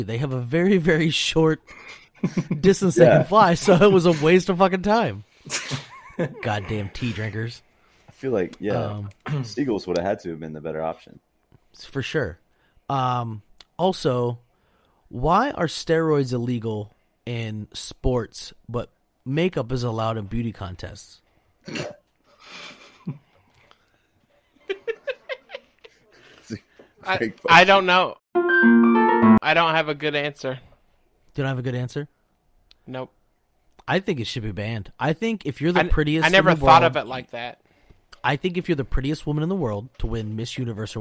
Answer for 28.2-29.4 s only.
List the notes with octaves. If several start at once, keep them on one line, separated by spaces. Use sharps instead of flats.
F4
G6
A#3
D6
A4
A#4
A2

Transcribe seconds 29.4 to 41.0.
I don't have a good answer. Don't have a good answer? Nope. I think it should be banned. I think if you're the I, prettiest, I never in the thought world- of it like that. I think if you're the prettiest woman in the world to win Miss Universe or